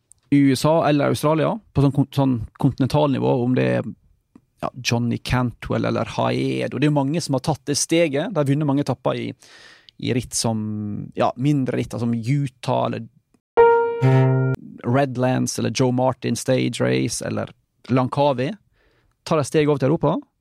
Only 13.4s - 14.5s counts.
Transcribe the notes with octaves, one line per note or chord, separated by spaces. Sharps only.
A#4
C3